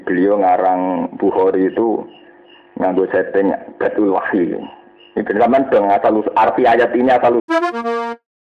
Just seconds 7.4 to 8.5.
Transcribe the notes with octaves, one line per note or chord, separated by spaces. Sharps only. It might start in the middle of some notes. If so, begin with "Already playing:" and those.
E4
F4
A#3
A#3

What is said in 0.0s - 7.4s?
beliau ngarang Bukhari itu nganggo setting Betul Wahyi. Ini zaman dong asal arti ayat ini asal